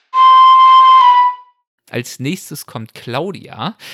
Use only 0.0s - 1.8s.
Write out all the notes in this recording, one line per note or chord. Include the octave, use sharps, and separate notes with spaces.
C6
B5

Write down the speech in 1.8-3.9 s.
Als nächstes kommt Claudia,